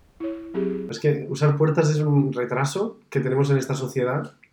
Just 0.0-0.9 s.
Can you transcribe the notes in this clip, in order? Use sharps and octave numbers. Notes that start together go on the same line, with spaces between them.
E4 C#5
F#3 C4 G4 G#4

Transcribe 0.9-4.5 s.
Es que usar puertas es un retraso que tenemos en esta sociedad.